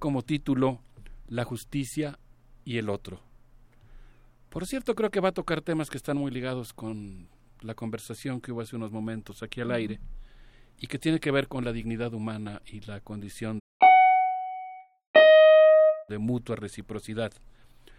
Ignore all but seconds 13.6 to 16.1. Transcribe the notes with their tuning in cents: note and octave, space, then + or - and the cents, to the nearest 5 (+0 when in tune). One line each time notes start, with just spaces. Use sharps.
F#5 +15
D#5 +10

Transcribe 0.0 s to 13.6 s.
como título La justicia y el otro. Por cierto, creo que va a tocar temas que están muy ligados con la conversación que hubo hace unos momentos aquí al aire y que tiene que ver con la dignidad humana y la condición